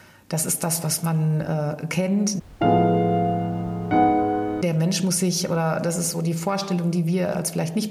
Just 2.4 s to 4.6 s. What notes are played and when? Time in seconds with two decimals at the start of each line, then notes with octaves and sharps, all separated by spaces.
2.61 A2 F3 G#3 B3 F5
3.91 G#2 G#3 B3 F#5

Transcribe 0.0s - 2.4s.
Das ist das, was man äh, kennt.